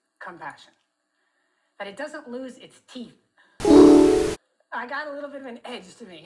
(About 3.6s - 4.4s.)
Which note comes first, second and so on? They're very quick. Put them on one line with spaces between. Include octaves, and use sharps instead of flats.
G#4 E4 D4 A4 F#4